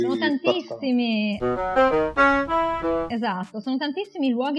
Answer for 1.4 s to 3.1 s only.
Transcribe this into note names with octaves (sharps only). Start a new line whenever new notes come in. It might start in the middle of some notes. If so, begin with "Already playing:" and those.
B2
F#3
C4
D#3
C#4
E4
E3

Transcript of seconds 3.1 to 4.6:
esatto sono tantissimi luoghi